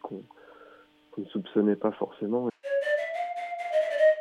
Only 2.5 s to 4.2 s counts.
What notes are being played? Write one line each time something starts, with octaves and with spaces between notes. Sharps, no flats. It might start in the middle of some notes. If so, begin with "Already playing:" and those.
C#5
D5
E5
F5
F5
F5
D#5
E5
D5
D#5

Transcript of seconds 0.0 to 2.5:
qu'on qu ne soupçonnait pas forcément.